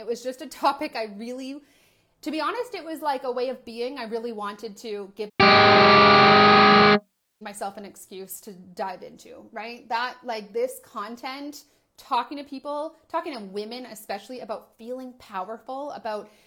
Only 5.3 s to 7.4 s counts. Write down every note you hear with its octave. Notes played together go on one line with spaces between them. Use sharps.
G#3 G4